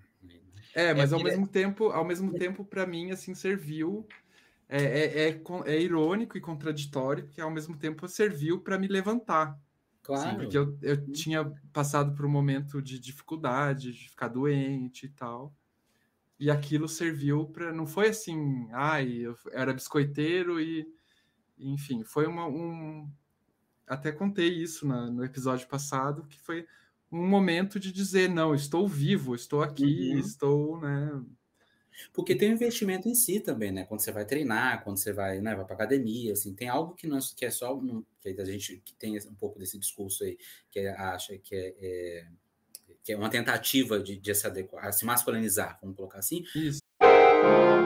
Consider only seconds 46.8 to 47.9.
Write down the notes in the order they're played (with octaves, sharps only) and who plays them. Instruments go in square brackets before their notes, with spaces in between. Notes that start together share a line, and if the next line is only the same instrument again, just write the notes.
[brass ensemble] D#4 G4 E5 [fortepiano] G#4 A#4 C5 [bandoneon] F#5 G5
[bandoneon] D2 F3 [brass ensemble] G#3 F4